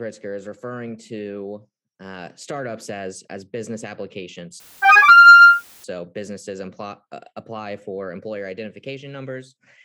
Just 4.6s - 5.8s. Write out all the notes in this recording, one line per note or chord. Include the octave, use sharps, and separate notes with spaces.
G5
D#6
G#5
D6
F6